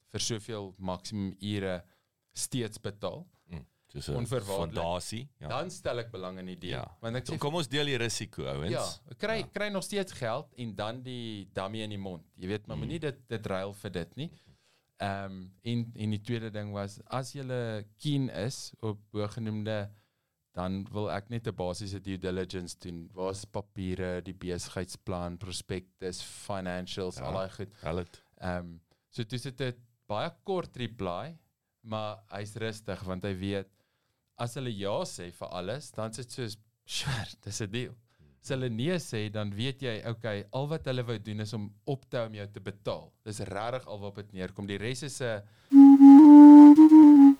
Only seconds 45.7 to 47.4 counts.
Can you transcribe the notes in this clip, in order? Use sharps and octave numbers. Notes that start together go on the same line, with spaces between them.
C#4
C#4
D#4
D4
D#4
D#4
D4
C#4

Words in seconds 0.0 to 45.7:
vir soveel maksimum ure steeds betaal. Mm. Dis 'n fondasie. Ja. Dan stel ek belang in die deal. ja. Want ek So sê kom ons deel die risiko ouens. ja, kry ja. kry nog steeds geld en dan die dummy in die mond. Jy weet, maar mm. moenie dit dit ruil vir dit nie. Ehm um, en en die tweede ding was as jy keen is op bogenoemde dan wil ek net 'n basiese due diligence doen. Waar's papiere, die besigheidsplan, prospektus, financials, ja. al daai goed. Ehm um, so dis dit 'n baie kort reply, maar hy's rustig want hy weet as hulle ja sê vir alles, dan is dit soos sure, dis 'n deal. As hulle nee sê, dan weet jy, okay, al wat hulle wou doen is om op te hou om jou te betaal. Dis regtig al wat dit neerkom. Die res is 'n